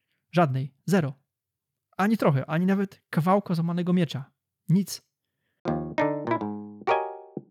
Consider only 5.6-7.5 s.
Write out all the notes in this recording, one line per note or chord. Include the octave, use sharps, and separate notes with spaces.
D#2 F3
D3 D4 D#4
A#2 E4
G#2
F#4 G4 A#4 C#5 D#5 G#5